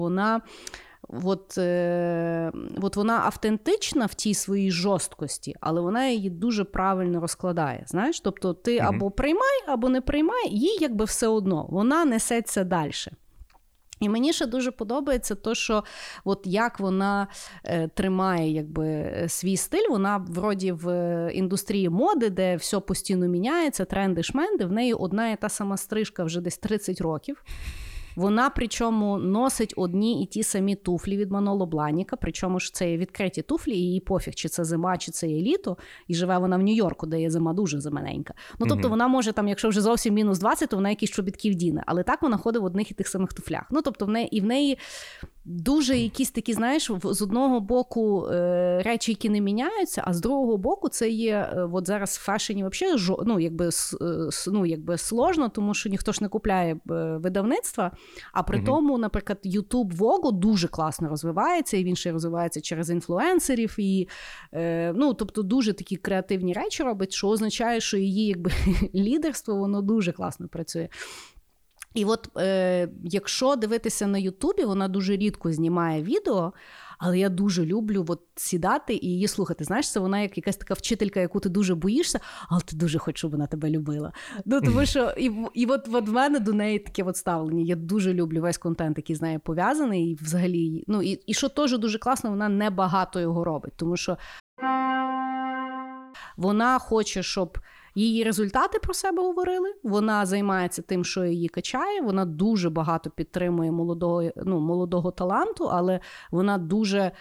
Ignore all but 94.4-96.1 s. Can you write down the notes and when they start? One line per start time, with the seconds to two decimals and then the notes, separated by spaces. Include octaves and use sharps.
94.60 C4
95.07 C4